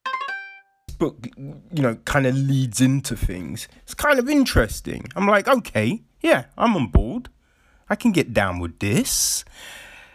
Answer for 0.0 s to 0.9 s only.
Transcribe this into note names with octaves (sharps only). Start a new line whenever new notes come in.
C5
C6
C#5
G5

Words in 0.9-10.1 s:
book, you know, kind of leads into things, it's kind of interesting. I'm like, okay, yeah, I'm on board. I can get down with this.